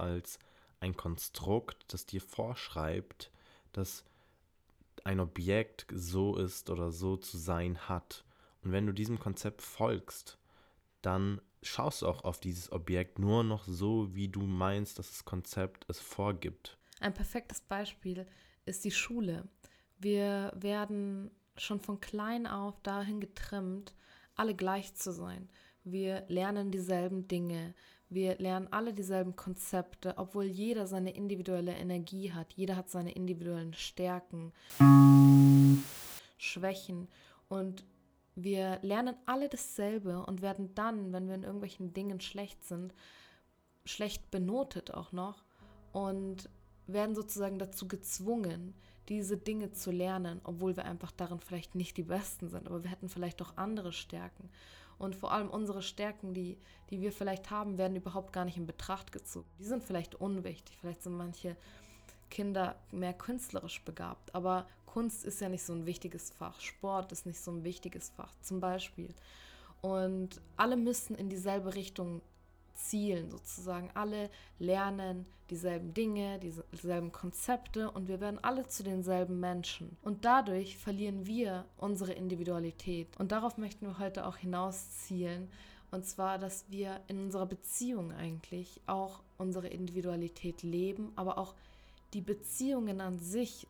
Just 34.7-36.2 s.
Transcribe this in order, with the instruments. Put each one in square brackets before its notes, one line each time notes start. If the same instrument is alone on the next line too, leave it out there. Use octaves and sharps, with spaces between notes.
[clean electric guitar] C#3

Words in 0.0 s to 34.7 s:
als ein Konstrukt, das dir vorschreibt, dass ein Objekt so ist oder so zu sein hat. Und wenn du diesem Konzept folgst, dann schaust du auch auf dieses Objekt nur noch so, wie du meinst, dass das Konzept es vorgibt. Ein perfektes Beispiel ist die Schule. Wir werden schon von klein auf dahin getrimmt, alle gleich zu sein. Wir lernen dieselben Dinge, wir lernen alle dieselben Konzepte, obwohl jeder seine individuelle Energie hat, jeder hat seine individuellen Stärken,